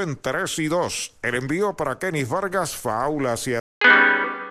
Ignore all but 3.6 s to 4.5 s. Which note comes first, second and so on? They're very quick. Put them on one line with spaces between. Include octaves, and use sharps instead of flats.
G#4 B3 D#4 G3 C#4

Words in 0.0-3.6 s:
en 3 y 2. El envío para Kenny Vargas, faula hacia